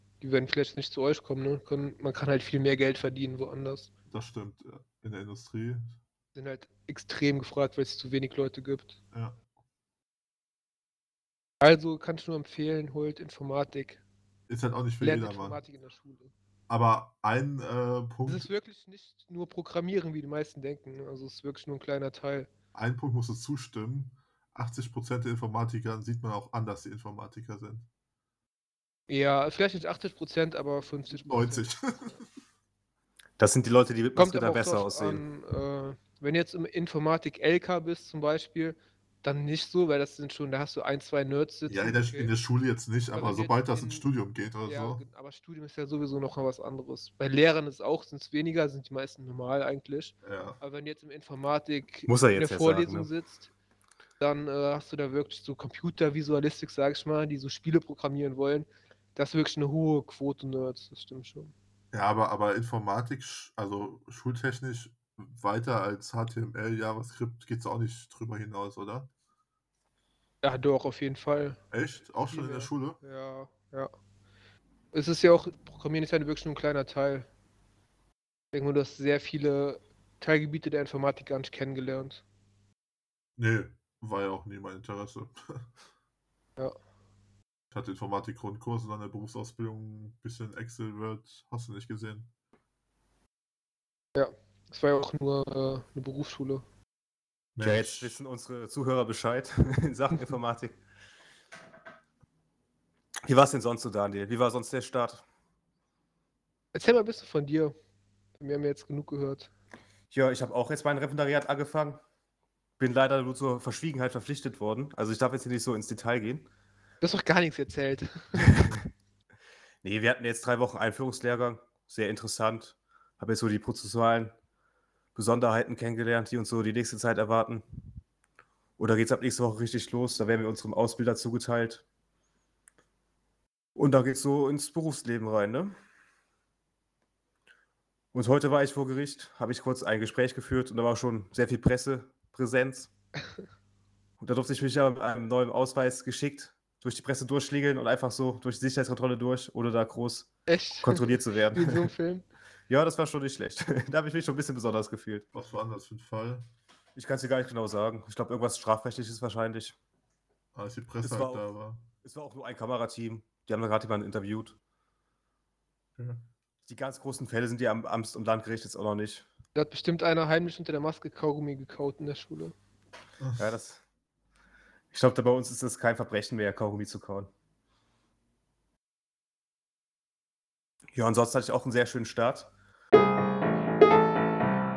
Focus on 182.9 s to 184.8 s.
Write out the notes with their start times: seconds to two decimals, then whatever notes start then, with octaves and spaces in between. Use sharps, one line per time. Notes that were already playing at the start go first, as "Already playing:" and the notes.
182.93 C2 G#4
183.18 C2
183.42 A1
183.67 A1
183.81 G#4
183.91 A1 A4
184.15 A1
184.40 C2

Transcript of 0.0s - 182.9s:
die werden vielleicht nicht zu euch kommen, ne? Man kann halt viel mehr Geld verdienen woanders. Das stimmt, in der Industrie. Sind halt extrem gefragt, weil es zu wenig Leute gibt. Ja. Also kann ich nur empfehlen, holt Informatik. Ist halt auch nicht für Lernt jedermann. Informatik in der Schule. Aber ein äh, Es Punkt, ist wirklich nicht nur Programmieren, wie die meisten denken. Also es ist wirklich nur ein kleiner Teil. ein Punkt musst du zustimmen. 80% der Informatiker sieht man auch an, dass sie Informatiker sind. Ja, vielleicht nicht 80 Prozent, aber 50 90. Das sind die Leute, die mit Kommt da besser aussehen. an, äh, wenn du jetzt im Informatik LK bist zum Beispiel, dann nicht so, weil das sind schon, da hast du ein, zwei Nerds sitzen. ja, in der, okay. in der Schule jetzt nicht, Aber aber sobald das in- ins Studium geht oder Ja, so. aber Studium ist ja sowieso noch mal was anderes. Bei Lehrern ist auch, sind es weniger, sind die meisten normal eigentlich. Ja. Aber wenn du jetzt im Informatik Muss er in jetzt der ja sagen, Vorlesung ne? sitzt, dann äh, hast du da wirklich so Computervisualistik, sag ich mal, die so Spiele programmieren wollen. Das ist wirklich eine hohe Quote Nerds, das stimmt schon. Ja, aber, aber Informatik, sch- also schultechnisch weiter als HTML, JavaScript geht es auch nicht drüber hinaus, oder? Ja, doch, auf jeden Fall. Echt? Auch schon in Ja. der Schule? Ja, ja. Es ist ja auch, Programmieren ist ja wirklich nur ein kleiner Teil. Ich denke nur, du hast sehr viele Teilgebiete der Informatik gar nicht kennengelernt. Nee, war ja auch nie mein Interesse. Ja. Ich hatte Informatik-Grundkurs und dann der Berufsausbildung ein bisschen Excel, Word, hast du nicht gesehen. Es war ja auch nur äh, eine Berufsschule. Ja, jetzt wissen unsere Zuhörer Bescheid in Sachen Informatik. Wie war es denn sonst so, Daniel? Wie war sonst der Start? Erzähl mal ein bisschen von dir. Wir haben ja jetzt genug gehört. Ja, ich habe auch jetzt mein Referendariat angefangen. Bin leider nur zur Verschwiegenheit verpflichtet worden. Also ich darf jetzt hier nicht so ins Detail gehen. Du hast doch gar nichts erzählt. Nee, wir hatten jetzt drei Wochen Einführungslehrgang. Sehr interessant. Habe jetzt so die prozessualen Besonderheiten kennengelernt, die uns so die nächste Zeit erwarten. Oder geht es ab nächste Woche richtig los? Da werden wir unserem Ausbilder zugeteilt. Und da geht es so ins Berufsleben rein, ne? Und heute war ich vor Gericht, habe ich kurz ein Gespräch geführt und da war schon sehr viel Pressepräsenz. Und da durfte ich mich ja mit einem neuen Ausweis geschickt durch die Presse durchschliegeln und einfach so durch die Sicherheitskontrolle durch, ohne da groß Echt? kontrolliert zu Wie in so werden. einem Film. ja, das war schon nicht schlecht. da habe ich mich schon ein bisschen besonders gefühlt. Was war anders für ein Fall? Ich kann es dir gar nicht genau sagen. Ich glaube, irgendwas Strafrechtliches wahrscheinlich. Als die Presse Es halt war da auch- war. Es war auch nur ein Kamerateam. Die haben da gerade jemanden interviewt. Ja. Die ganz großen Fälle sind die am Amts- und Landgericht jetzt auch noch nicht. Da hat bestimmt einer heimlich unter der Maske Kaugummi gekaut in der Schule. Ja, das. Ich glaube, bei uns ist das kein Verbrechen mehr, Kaugummi zu kauen. Ja, ansonsten hatte ich auch einen sehr schönen Start.